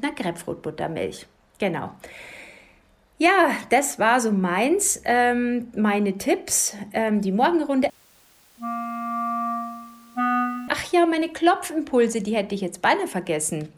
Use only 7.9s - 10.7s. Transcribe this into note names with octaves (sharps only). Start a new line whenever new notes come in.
A#3
B3